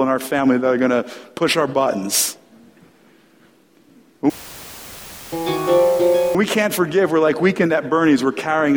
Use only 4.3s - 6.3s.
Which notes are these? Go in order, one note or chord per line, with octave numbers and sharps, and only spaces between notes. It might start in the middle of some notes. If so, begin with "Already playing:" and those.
E3
D#3 F#4 G#5 D6
F3 G3 D5 E5
F3 F#3
G#5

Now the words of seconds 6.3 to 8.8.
we can't forgive, we're like weekend at Bernie's, we're carrying